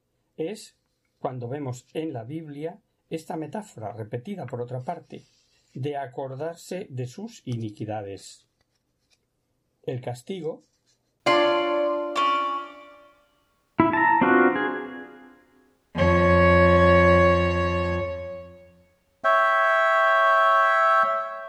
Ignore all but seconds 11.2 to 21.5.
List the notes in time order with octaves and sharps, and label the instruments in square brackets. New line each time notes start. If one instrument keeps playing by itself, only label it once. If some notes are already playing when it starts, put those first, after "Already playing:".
[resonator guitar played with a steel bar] D4 F4 [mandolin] C#5 D5 C6
[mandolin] C#4 D5
[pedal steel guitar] E4
A5 A#5
C4 D4 F4 F#4 B4
G#4
[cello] F2 C#5
[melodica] C#5 E5 G5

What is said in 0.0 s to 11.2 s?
es cuando vemos en la Biblia esta metáfora repetida por otra parte, de acordarse de sus iniquidades. El castigo,